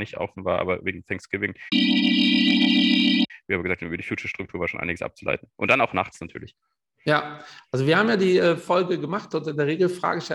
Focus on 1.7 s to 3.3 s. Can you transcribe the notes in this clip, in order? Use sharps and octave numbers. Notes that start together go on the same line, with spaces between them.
G3 A#3 B3 C#4 D#4